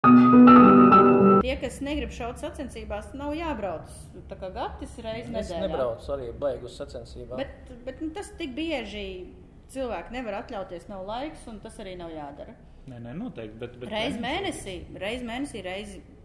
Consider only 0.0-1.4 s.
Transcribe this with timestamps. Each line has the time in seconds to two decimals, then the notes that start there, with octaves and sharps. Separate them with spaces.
0.03 B2 D#6
0.33 B3
0.47 E6
0.56 D#6
0.62 G3 E6
0.91 G3 E6
1.20 G3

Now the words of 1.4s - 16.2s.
tie, kas negrib šaut sacensībās, nav jābrauc tā kā gatis reizes Es nedēļā. nebraucu arī beigus sacensībām. Bet, bet nu, tas tik bieži cilvēki nevar atļauties, nav laiks, un tas arī nav jādara. Nē, nē, noteikti. Bet, bet Reiz mēnesī, reiz mēnesī, reiz